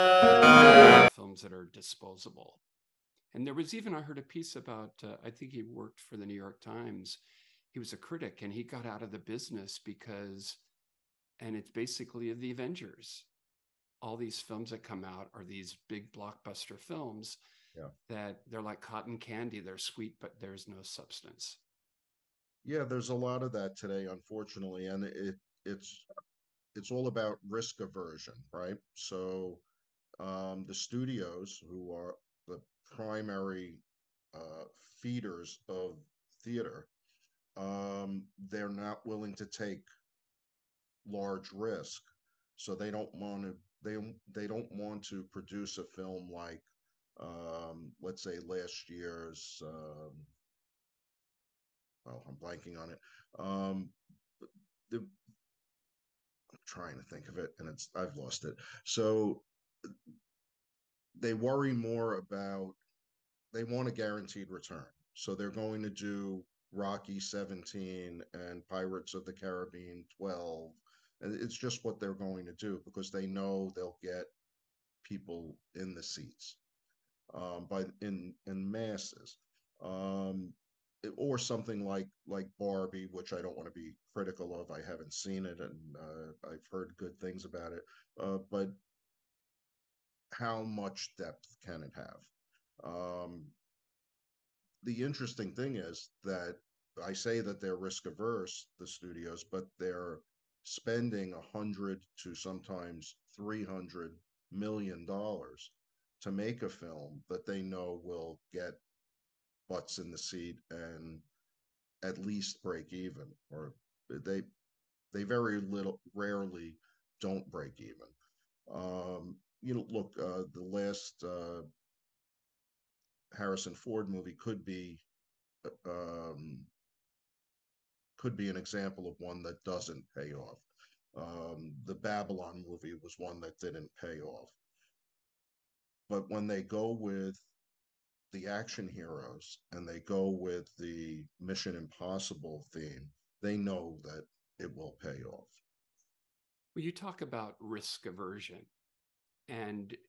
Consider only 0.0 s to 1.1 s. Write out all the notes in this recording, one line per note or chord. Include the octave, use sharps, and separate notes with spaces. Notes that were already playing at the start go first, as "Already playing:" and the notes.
Already playing: F#3
A#3
D#3 B3
A#3
C#3
G#3
B2 F#3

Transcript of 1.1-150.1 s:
films that are disposable. And there was even I heard a piece about uh, I think he worked for the New York Times. He was a critic and he got out of the business because and it's basically the Avengers. All these films that come out are these big blockbuster films yeah. that they're like cotton candy. They're sweet, but there's no substance. Yeah, there's a lot of that today, unfortunately, and it it's it's all about risk aversion, right? So um, the studios, who are the primary uh, feeders of theater, um, they're not willing to take large risk, so they don't want to they they don't want to produce a film like um, let's say last year's, um, well, I'm blanking on it. Um, the, I'm trying to think of it and it's, I've lost it. So they worry more about, they want a guaranteed return. So they're going to do Rocky 17 and Pirates of the Caribbean 12. And it's just what they're going to do because they know they'll get people in the seats um, by in in masses, um, or something like like Barbie, which I don't want to be critical of. I haven't seen it, and uh, I've heard good things about it. Uh, but how much depth can it have? Um, the interesting thing is that I say that they're risk averse, the studios, but they're spending a hundred to sometimes three hundred million dollars to make a film that they know will get butts in the seat and at least break even or they they very little rarely don't break even. Um you know look uh the last uh harrison ford movie could be um could be an example of one that doesn't pay off. Um the babylon movie was one that didn't pay off. But when they go with the action heroes and they go with the mission impossible theme they know that it will pay off. Well you talk about risk aversion and